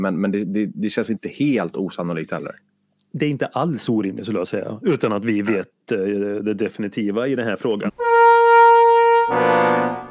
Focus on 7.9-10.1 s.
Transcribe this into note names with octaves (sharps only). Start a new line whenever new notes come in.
A#4
B2 F3 A#3 B3 D4